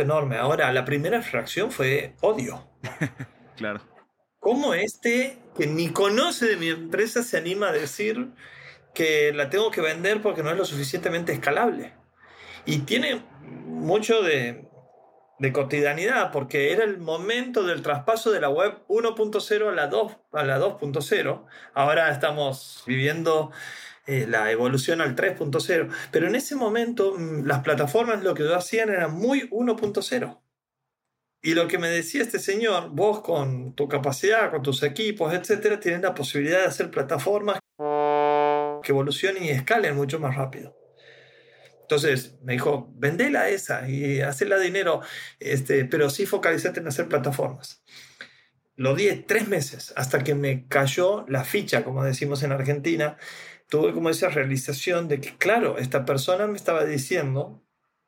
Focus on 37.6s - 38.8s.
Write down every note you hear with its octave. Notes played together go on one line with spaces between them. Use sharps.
D3